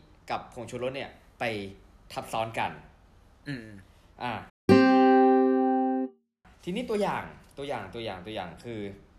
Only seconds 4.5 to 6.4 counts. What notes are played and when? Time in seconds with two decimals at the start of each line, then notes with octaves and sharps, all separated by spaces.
4.69 C4 G4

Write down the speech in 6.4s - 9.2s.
ทีนี้ตัวอย่างตัวอย่างตัวอย่างตัวอย่างคือ